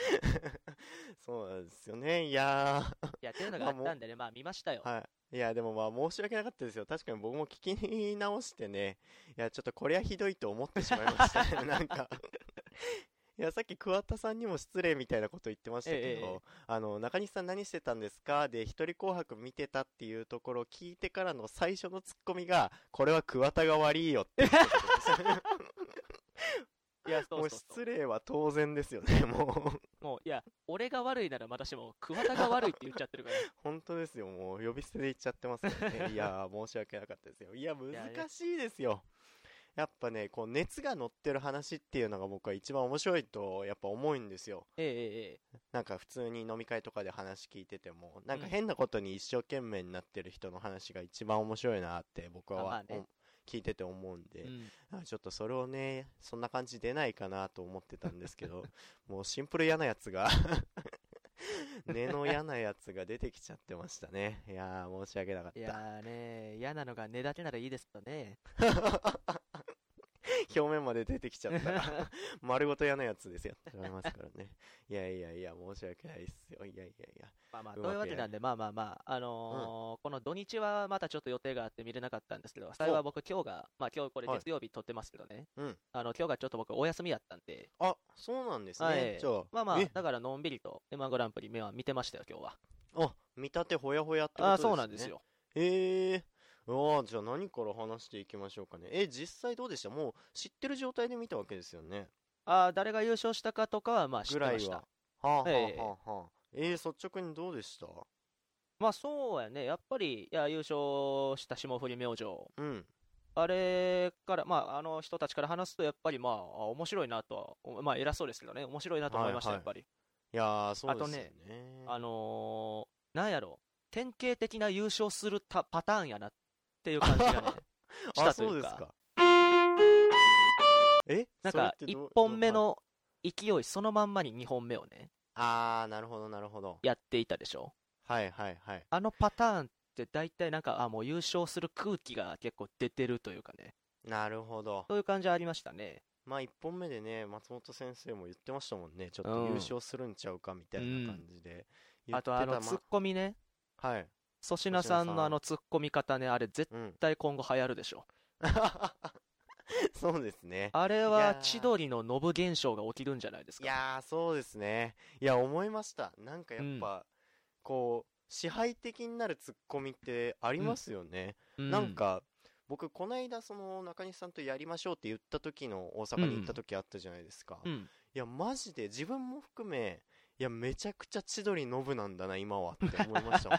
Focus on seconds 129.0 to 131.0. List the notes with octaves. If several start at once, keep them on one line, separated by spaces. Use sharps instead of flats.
F4
G#4
B5
D5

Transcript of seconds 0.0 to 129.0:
そうなんですよね。いややってるのがあったんでね、まあ見ましたよー、。はい。いや、でもまあ申し訳なかったですよ。確かに僕も聞き直してね、いや、ちょっとこれはひどいと思ってしまいましたね。なんか。いや、さっき桑田さんにも失礼みたいなこと言ってましたけど、ええええあの、中西さん何してたんですか？で、一人紅白見てたっていうところを聞いてからの最初のツッコミが、これは桑田が悪いよって。いや、そもううそうそう。失礼は当然ですよね、もう。もう、いや、俺が悪いならまだしも、桑田が悪いって言っちゃってるから。本当ですよ、もう呼び捨てで言っちゃってますからね。いやー、申し訳なかったですよ。いや、難しいですよ。やっぱね、こう熱が乗ってる話っていうのが僕は一番面白いとやっぱ思うんですよ。ええええなんか普通に飲み会とかで話聞いてても、なんか変なことに一生懸命になってる人の話が一番面白いなって僕は、あまあねお聞いてて思うんで、うんあちょっとそれをね、そんな感じ出ないかなと思ってたんですけど、もうシンプル嫌なやつが根の嫌なやつが出てきちゃってましたね。いやー、申し訳なかった。いやーね、嫌なのが根だけならいいですけどね。表面まで出てきちゃったら、丸ごと嫌なやつですよ。って思いますからね。いやいやいや、申し訳ないですよ。いやいやいや。まあまあ、というわけなんで、まあまあまあ、あのーこの土日はまたちょっと予定があって見れなかったんですけど、幸い僕今日が、まあ今日これはい月曜日撮ってますけどね、うん。あの、今日がちょっと僕お休みやったんで、あ、そうなんですね。はいじゃあ、まあまあ、え？だからのんびりと M1 グランプリ目は見てましたよ、今日は。あ見立てほやほやってことですねあそうなんですよ。ええうわあじゃあ何から話していきましょうかね。え実際どうでした？もう知ってる状態で見たわけですよね。あ誰が優勝したかとかは、まあ知っぐらいはてました。は。あはあはえ。えあはあ。えー、率直にどうでした？まあそうやね。やっぱり、いや、優勝した霜降り明星。うん。あれから、まあ、あの人たちから話すと、やっぱり、まあ、あ面白いなとは、まあ、偉そうですけどね、面白いなと思いました、はいはい。やっぱり。いやーそうですよね。あのー、なんやろ、典型的な優勝するたパターンやなっていう感じがね、したあというか、そうですか。